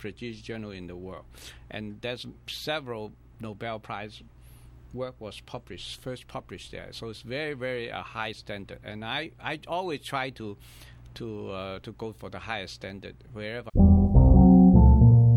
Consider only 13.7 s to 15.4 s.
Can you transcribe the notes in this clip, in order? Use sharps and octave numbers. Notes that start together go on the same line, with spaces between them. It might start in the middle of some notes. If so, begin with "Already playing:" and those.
D#1 E2 G3
F#1 C2 C3
F#3 C4
C#2 A#2 F3 A3
A#2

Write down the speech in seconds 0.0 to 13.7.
prestigious journal in the world, and there's several Nobel Prize work was published, first published there. So it's very, very a high standard. And I, I always try to to uh, to go for the highest standard wherever